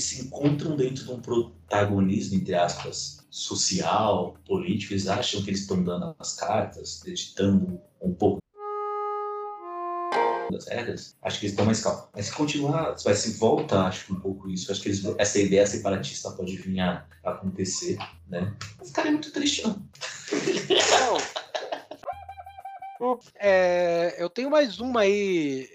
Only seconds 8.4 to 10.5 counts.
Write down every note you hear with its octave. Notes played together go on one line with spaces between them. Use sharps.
G#4
F4
F3 G#4 A#4